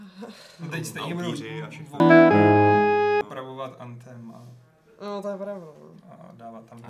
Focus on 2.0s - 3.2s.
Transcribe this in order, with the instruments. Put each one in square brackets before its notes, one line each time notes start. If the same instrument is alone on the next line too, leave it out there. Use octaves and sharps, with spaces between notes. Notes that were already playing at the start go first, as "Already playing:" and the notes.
Already playing: [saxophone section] E3 B3 D4
E4
G#2 G#4